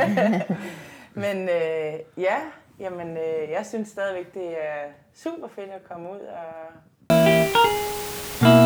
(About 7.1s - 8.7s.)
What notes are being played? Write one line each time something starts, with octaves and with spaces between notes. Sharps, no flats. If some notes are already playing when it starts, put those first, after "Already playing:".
Already playing: E3 A#3 C#4 E4
G4
A#4
G#4
B2 A#3 E4